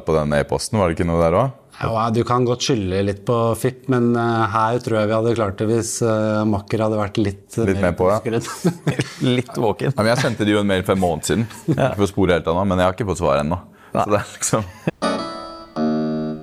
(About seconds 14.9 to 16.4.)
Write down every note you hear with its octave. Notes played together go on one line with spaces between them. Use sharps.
F#2 B2 A3 D5 F#5 D#6
E4
D#2